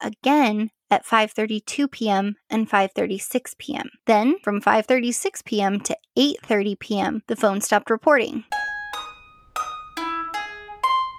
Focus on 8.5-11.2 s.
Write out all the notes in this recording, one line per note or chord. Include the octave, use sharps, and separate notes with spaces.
G#5
D#6
D#6
E4
G#4
C6